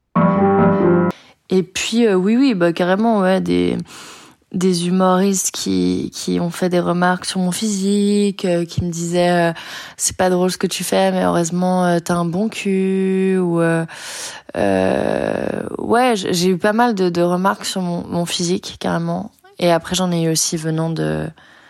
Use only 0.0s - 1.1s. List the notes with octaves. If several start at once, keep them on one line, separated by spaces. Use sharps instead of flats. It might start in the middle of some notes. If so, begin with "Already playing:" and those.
G2 C#6
G3
G2
F3